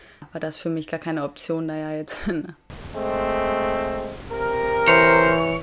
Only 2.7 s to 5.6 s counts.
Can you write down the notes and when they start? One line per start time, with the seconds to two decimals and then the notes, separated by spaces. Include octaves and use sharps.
2.94 G#3 A3 C4
4.31 C3 A#4
4.88 E3 C5 C#5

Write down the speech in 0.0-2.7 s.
war das für mich gar keine Option, da ja jetzt